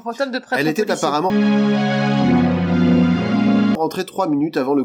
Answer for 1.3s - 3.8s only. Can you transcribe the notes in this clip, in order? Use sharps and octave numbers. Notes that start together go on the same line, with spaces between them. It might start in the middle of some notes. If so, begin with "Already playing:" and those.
Already playing: C#3 G#3 C#4 G#5
F#5
F#2 F3 B3
F5
A#2 G#3 C#4 F5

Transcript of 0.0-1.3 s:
fantôme de prêtre Elle était policier. apparemment